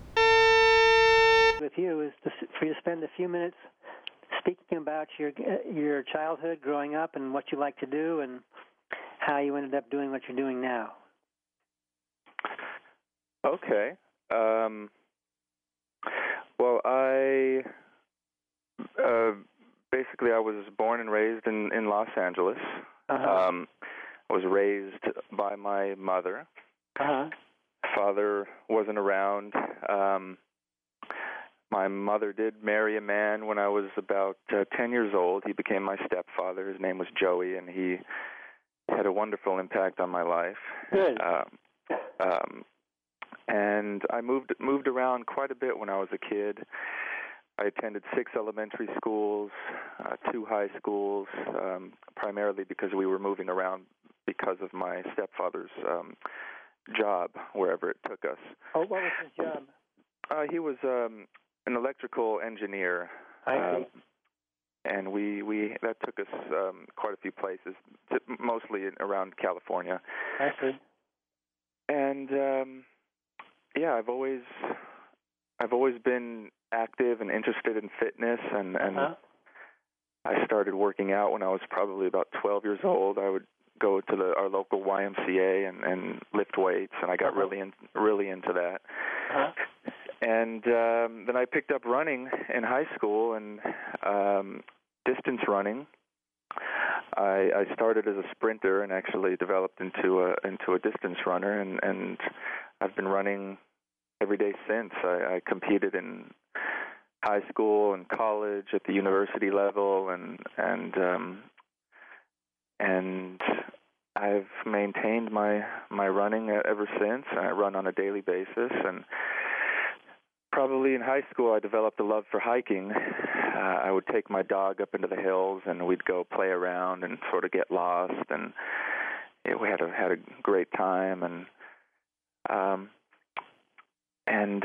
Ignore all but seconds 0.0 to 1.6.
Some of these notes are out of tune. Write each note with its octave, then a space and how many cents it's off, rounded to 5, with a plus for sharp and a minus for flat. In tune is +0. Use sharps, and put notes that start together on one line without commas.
A4 +40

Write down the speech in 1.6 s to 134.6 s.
with you, is to, for you to spend a few minutes speaking about your your childhood, growing up, and what you like to do, and how you ended up doing what you're doing now. Okay. Um, well, I uh, basically I was born and raised in in Los Angeles. Uh-huh. Um, I was raised by my mother. Uh-huh. Father wasn't around. Um, my mother did marry a man when I was about uh, 10 years old. He became my stepfather. His name was Joey, and he had a wonderful impact on my life. Good. Um, um, and I moved moved around quite a bit when I was a kid. I attended six elementary schools, uh, two high schools, um, primarily because we were moving around because of my stepfather's um, job wherever it took us. Oh, what was his job? Uh, he was um, an electrical engineer. I see. Um, and we we that took us um, quite a few places, mostly in, around California. I see. And um, yeah, I've always I've always been active and interested in fitness, and and Uh-huh. I started working out when I was probably about 12 years old. I would go to the our local YMCA and and lift weights, and I got Uh-huh. really in, really into that. Uh-huh. And um, then I picked up running in high school and um, distance running. I, I started as a sprinter and actually developed into a into a distance runner, and and I've been running every day since. I, I competed in high school and college at the university level, and and um, and I've maintained my my running ever since. I run on a daily basis, and probably in high school I developed a love for hiking. Uh, I would take my dog up into the hills, and we'd go play around and sort of get lost, and yeah, we had a had a great time, and um, and